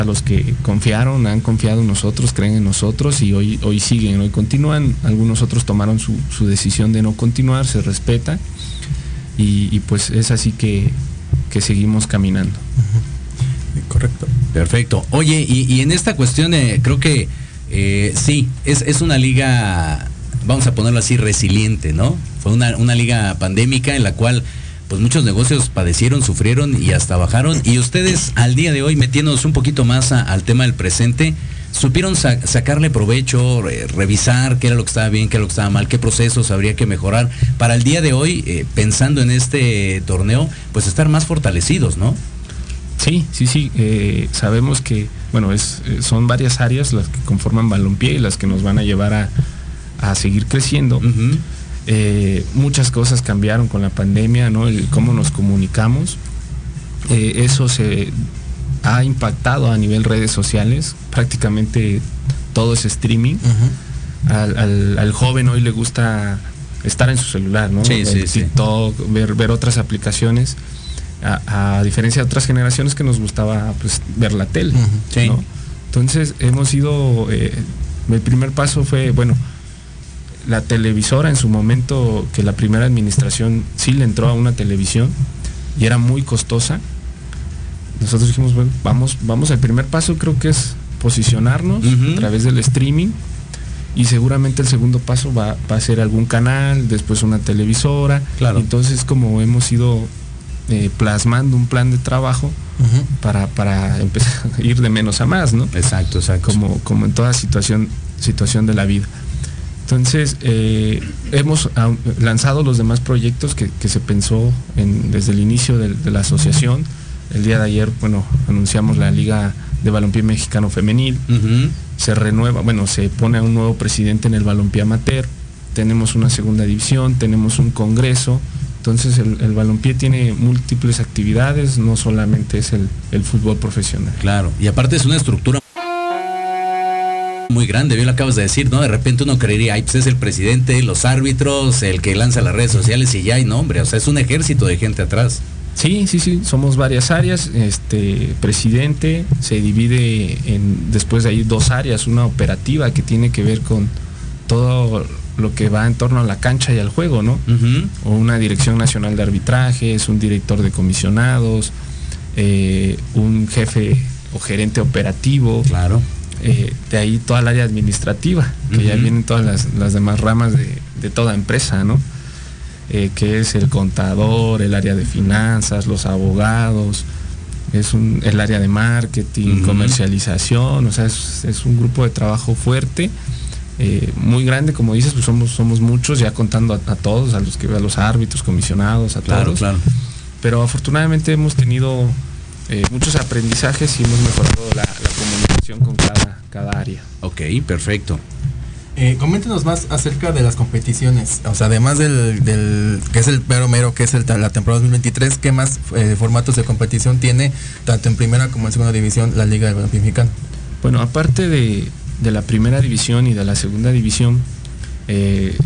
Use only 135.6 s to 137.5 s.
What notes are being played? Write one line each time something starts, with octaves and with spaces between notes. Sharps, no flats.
F4
F#3